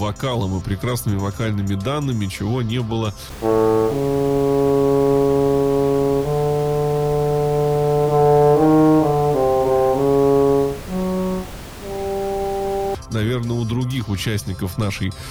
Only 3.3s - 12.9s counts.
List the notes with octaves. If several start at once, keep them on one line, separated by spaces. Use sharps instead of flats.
A2
C#3
D3
D3
D#3
D3
C3
C3
C#3
F#3
G3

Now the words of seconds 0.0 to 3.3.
вокалом и прекрасными вокальными данными, чего не было,